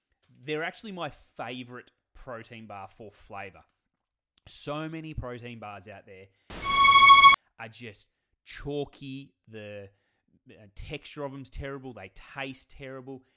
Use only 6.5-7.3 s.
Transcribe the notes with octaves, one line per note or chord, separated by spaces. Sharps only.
C#6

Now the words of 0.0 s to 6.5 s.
They're actually my favorite protein bar for flavor. So many protein bars out there